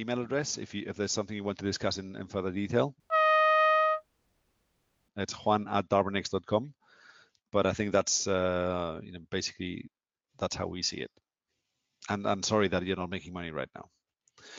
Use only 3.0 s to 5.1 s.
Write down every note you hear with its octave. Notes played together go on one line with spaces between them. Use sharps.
D#5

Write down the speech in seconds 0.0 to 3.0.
email address if you if there's something you want to discuss in, in further detail.